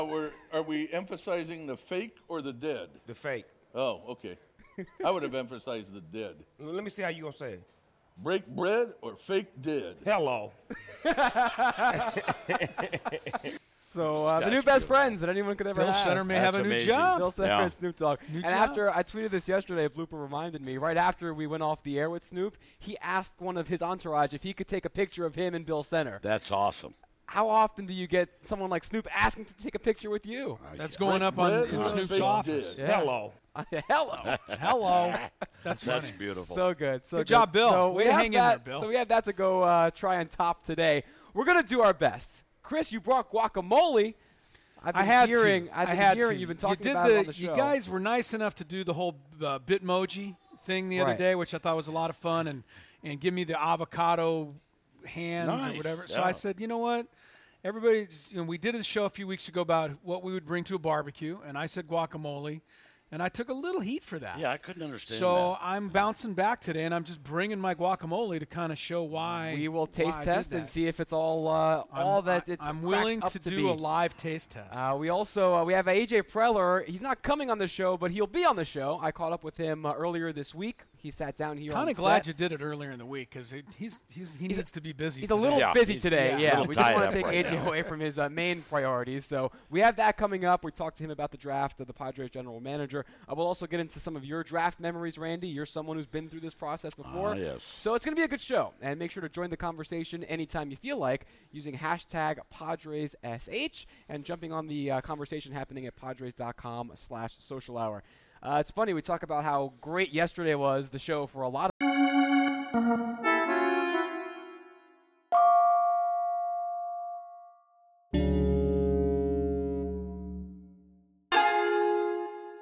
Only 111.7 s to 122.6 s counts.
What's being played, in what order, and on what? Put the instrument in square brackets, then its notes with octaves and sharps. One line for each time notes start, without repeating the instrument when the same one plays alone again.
[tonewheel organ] C#4 F#5
A#3
[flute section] E4 G4 G#5 [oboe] A4
[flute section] C#4 F#4 [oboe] F4
[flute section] E4 F#4
[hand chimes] F5 C#6 D6
[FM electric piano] D2 F#3 D4 [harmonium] C#3
[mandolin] F4 G4 G#4